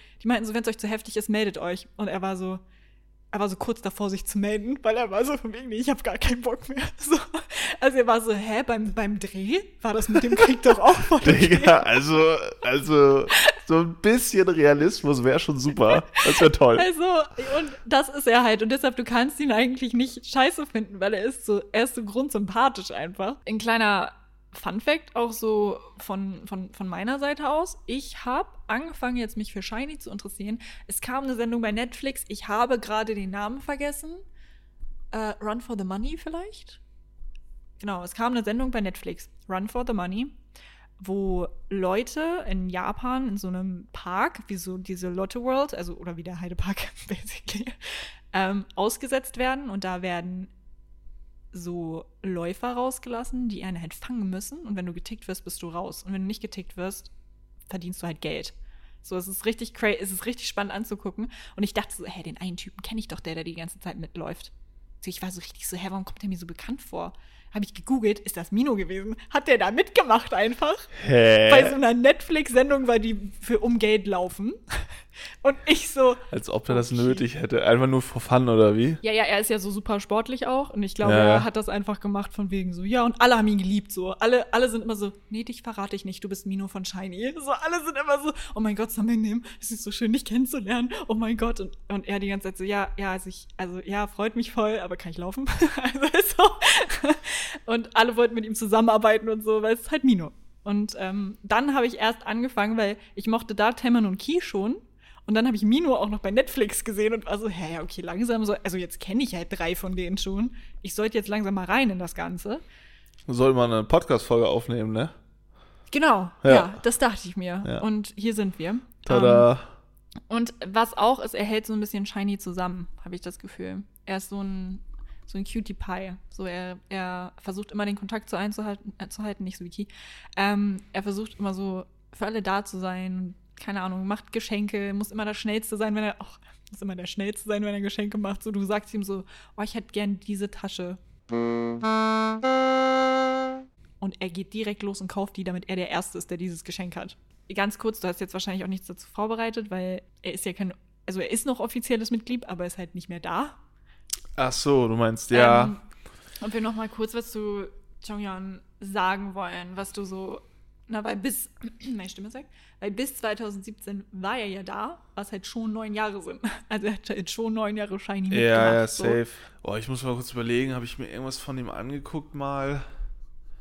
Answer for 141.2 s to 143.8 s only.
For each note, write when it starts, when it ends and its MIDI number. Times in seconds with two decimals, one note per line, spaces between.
141.31 141.77 46
141.83 142.35 57
142.44 143.61 60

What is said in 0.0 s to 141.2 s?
die meinten so, wenn es euch zu heftig ist, meldet euch. Und er war so, er war so kurz davor, sich zu melden, weil er war so von wegen, nee, ich habe gar keinen Bock mehr. So. Also er war so, hä, beim, beim Dreh war das mit dem Krieg doch auch voll. Digga, also, also, so ein bisschen Realismus wäre schon super. Das wäre toll. Also, und das ist er halt. Und deshalb, du kannst ihn eigentlich nicht scheiße finden, weil er ist so, er ist so grundsympathisch einfach. Ein kleiner Fun Fact, auch so von, von, von meiner Seite aus. Ich habe angefangen, jetzt mich für Shiny zu interessieren. Es kam eine Sendung bei Netflix. Ich habe gerade den Namen vergessen. Äh, Run for the Money vielleicht? Genau, es kam eine Sendung bei Netflix. Run for the Money. wo Leute in Japan in so einem Park, wie so diese Lotte World, also oder wie der Heidepark basically, ähm, ausgesetzt werden und da werden so Läufer rausgelassen, die einen halt fangen müssen und wenn du getickt wirst, bist du raus und wenn du nicht getickt wirst, verdienst du halt Geld. So, es ist richtig crazy, es ist richtig spannend anzugucken und ich dachte so, hä, den einen Typen kenne ich doch, der der die ganze Zeit mitläuft. So, ich war so richtig so, hä, warum kommt der mir so bekannt vor? Habe ich gegoogelt, ist das Mino gewesen? Hat der da mitgemacht einfach? Hä? Bei so einer Netflix-Sendung, weil die für um Geld laufen. Und ich so, Als ob er das Okay. nötig hätte. Einfach nur for fun oder wie? ja, ja, er ist ja so super sportlich auch. Und ich glaube, Ja, er hat das einfach gemacht von wegen so, ja, und alle haben ihn geliebt. So, alle, alle sind immer so, nee, dich verrate ich nicht, du bist Mino von Shiny. So, alle sind immer so, oh mein Gott, Samingnehm, es ist so schön, dich kennenzulernen. Oh mein Gott. Und, und er die ganze Zeit so, ja, ja, also ich, also ja, freut mich voll, aber kann ich laufen? also ist so. Und alle wollten mit ihm zusammenarbeiten und so, weil es ist halt Mino. Und ähm, dann habe ich erst angefangen, weil ich mochte da Temmen und Key schon. Und dann habe ich Mino auch noch bei Netflix gesehen und war so, hä, ja, okay, langsam so, also jetzt kenne ich halt drei von denen schon. Ich sollte jetzt langsam mal rein in das Ganze. Sollte man eine Podcast-Folge aufnehmen, ne? Genau, Ja. ja, das dachte ich mir. Ja. Und hier sind wir. Tada. Ähm, und was auch ist, er hält so ein bisschen Shiny zusammen, habe ich das Gefühl. Er ist so ein, so ein Cutie Pie. So, er, er versucht immer den Kontakt zu einzuhalten, äh, zu halten, nicht so wie Key. Ähm, er versucht immer so für alle da zu sein. Keine Ahnung, macht Geschenke, muss immer der Schnellste sein, wenn er, ach, muss immer der Schnellste sein, wenn er Geschenke macht. So, du sagst ihm so, oh, ich hätte gern diese Tasche.